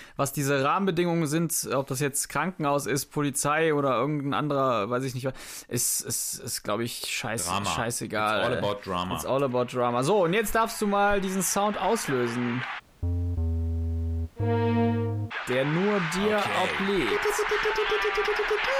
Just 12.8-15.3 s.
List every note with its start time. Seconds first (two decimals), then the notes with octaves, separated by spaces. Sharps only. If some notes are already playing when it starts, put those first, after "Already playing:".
13.03 F2
13.37 E2
14.40 G#2 A#3